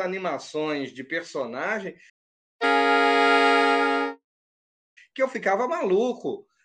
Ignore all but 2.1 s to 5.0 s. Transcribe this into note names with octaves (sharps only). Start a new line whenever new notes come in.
C#4 G#4 A#4 F5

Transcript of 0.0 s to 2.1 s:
animações de personagem